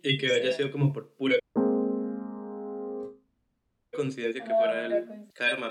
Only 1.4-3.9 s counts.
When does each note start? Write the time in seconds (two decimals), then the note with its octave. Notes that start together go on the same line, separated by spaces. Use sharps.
1.56 G#3 A#3 C4